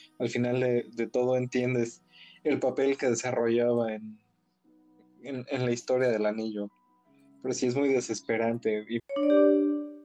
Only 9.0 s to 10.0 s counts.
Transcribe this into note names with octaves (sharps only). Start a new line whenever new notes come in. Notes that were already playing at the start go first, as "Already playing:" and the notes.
C#5
D4
D5
G4
D4